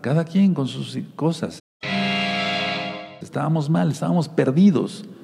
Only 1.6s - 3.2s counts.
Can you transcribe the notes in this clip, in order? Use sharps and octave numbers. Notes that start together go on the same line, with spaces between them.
F2 G#2 C#3 G3 E4 E5 F5